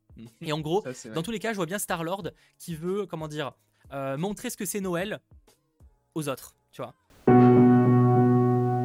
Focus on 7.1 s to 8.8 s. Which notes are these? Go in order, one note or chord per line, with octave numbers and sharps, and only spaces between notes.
B2 F#4
B2
B2
B2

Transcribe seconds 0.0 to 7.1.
Et en gros, Ça, dans tous les cas, je vois bien Star-Lord qui veut, comment dire, euh, montrer ce que c'est Noël aux autres, tu vois.